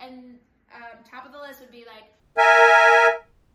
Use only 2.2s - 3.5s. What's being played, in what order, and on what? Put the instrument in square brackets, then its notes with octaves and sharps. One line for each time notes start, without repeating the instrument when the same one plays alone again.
[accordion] A#4 E5 G#5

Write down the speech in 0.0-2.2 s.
And um, top of the list would be like,